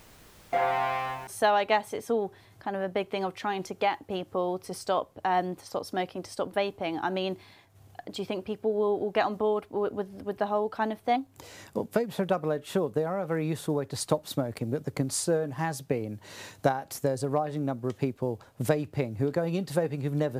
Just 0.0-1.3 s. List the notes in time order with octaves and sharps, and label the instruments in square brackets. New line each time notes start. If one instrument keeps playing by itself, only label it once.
[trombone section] C3 [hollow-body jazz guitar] C5 F5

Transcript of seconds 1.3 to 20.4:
So I guess it's all kind of a big thing of trying to get people to stop um, to stop smoking, to stop vaping. I mean, do you think people will, will get on board with, with, with, the whole kind of thing? Well, vapes are a double-edged sword. They are a very useful way to stop smoking, but the concern has been that there's a rising number of people vaping who are going into vaping who've never